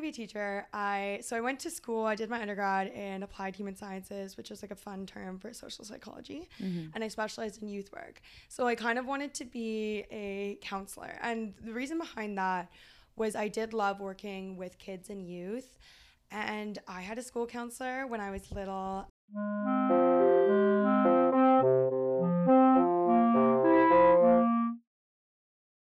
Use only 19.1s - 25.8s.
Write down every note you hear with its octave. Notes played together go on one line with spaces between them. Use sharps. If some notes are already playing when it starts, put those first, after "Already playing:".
G#3
C4
F3
G4
G#3
C4
F3
C4
C3
C3
F3
C4
F3
A#3
C3
E4
F3
A#3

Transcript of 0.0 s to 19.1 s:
to be a teacher. I so I went to school. I did my undergrad in applied human sciences, which is like a fun term for social psychology, mm-hmm. and I specialized in youth work. So I kind of wanted to be a counselor, and the reason behind that was I did love working with kids and youth. And I had a school counselor when I was little,